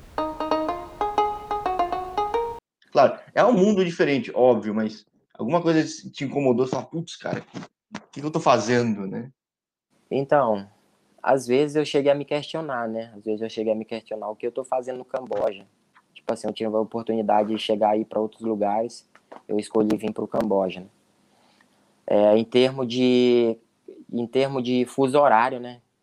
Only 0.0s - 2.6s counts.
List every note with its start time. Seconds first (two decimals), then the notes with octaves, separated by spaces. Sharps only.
0.18 D#4
0.40 D#4
0.51 D#4
0.68 F4
1.01 G#4
1.18 G#4
1.51 G#4
1.66 F#4
1.79 F4
1.92 F#4
2.17 G#4
2.34 A#4